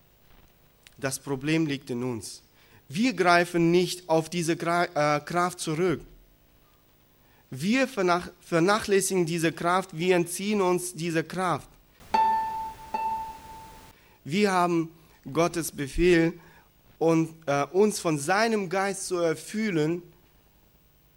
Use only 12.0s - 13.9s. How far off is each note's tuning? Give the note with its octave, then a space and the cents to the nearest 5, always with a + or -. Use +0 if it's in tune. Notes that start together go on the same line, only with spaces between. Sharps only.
A5 +10
A5 +15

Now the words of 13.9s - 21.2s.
Wir haben Gottes Befehl, und, äh, uns von seinem Geist zu erfüllen,